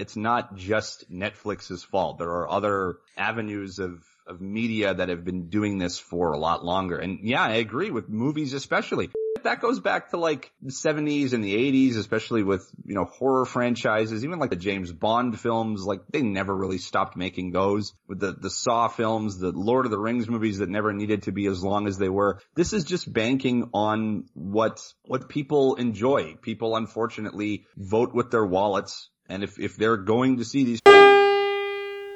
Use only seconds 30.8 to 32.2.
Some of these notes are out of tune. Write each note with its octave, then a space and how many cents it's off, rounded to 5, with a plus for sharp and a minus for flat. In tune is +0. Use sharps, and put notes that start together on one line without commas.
G4 +40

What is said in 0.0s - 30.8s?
it's not just Netflix's fault. There are other avenues of, of media that have been doing this for a lot longer. And yeah, I agree with movies especially. That goes back to like the 70s and the 80s, especially with, you know, horror franchises, even like the James Bond films, like they never really stopped making those. With the, the Saw films, the Lord of the Rings movies that never needed to be as long as they were. This is just banking on what, what people enjoy. People unfortunately vote with their wallets. And if, if they're going to see these